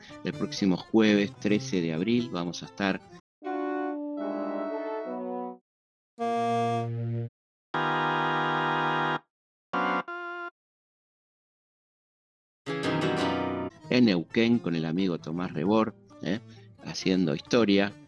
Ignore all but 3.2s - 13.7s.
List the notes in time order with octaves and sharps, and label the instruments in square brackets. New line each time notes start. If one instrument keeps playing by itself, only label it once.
[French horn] D4 [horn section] F4 F#4
[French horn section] A#2 G3 G#3 [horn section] D#4 F#4 E5
[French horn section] A4
F#3 B3
[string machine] A#2 [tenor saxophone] A#3
[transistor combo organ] D#3 B3 F4 G4 G#5 A#5
F#3 B3 C#4 D4 C5 F5
F4
[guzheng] C#3 E3 G#4
F#2 B2 D#3 E3 C4 D#4
F#2 E3 G3 F#4
F#2 D#4 F4 F#4 B4 D5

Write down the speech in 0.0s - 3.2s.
el próximo jueves 13 de abril vamos a estar